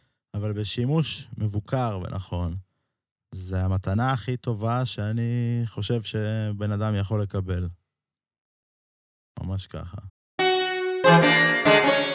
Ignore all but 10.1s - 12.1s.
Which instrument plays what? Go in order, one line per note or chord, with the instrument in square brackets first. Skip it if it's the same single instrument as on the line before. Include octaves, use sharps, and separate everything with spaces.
[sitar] F#4
E3 G#4 C5
A#3 D4
D3 G#3 D4
C#4 C#5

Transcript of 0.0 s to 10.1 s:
אבל בשימוש מבוקר ונכון, זה המתנה הכי טובה שאני חושב שבן אדם יכול לקבל. ממש ככה.